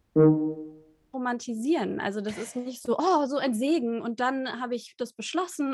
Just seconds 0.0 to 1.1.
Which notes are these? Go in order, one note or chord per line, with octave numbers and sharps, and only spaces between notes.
D#3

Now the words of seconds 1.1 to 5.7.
romantisieren. Also das ist nicht so, oh, so ein Segen und dann habe ich das beschlossen